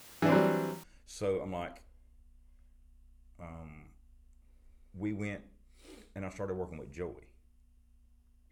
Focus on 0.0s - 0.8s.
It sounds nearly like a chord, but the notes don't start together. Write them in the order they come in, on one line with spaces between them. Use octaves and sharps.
E3 D4 C4 F#3 G3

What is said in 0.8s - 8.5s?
So I'm like, um, we went, and I started working with Joey,